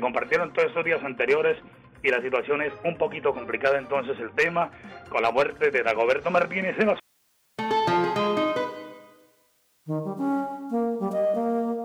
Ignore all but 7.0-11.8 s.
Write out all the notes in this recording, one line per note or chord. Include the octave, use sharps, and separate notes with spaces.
A3
A4
F3
G#4
G#3
D#4
B4
D#3
G3
C#4
A#3
G3
D#5
A#3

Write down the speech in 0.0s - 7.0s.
compartieron todos estos días anteriores y la situación es un poquito complicada entonces el tema con la muerte de Dagoberto Martínez en las